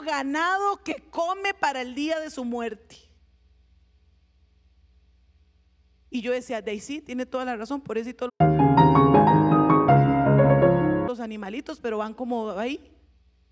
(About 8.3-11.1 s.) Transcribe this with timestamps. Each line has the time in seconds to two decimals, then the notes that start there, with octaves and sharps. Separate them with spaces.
8.40 D#2 F5
8.59 C#3 G#5
8.77 D#2 A#5
8.95 C#3 C#6
9.14 G#1 G#5
9.27 A#5
9.33 D#3
9.51 D#3 D#6
9.69 D#3 C#6
9.88 C#2 F5
10.07 C#3
10.26 C#2 D#5
10.38 C#5
10.44 C#2
10.49 C#5
10.62 F3 C#5
10.81 G#2